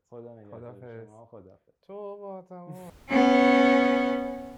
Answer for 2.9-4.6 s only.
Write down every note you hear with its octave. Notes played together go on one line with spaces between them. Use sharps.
B3 C#4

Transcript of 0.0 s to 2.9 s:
خدا نگهدارت. شما خدا تو با تمام.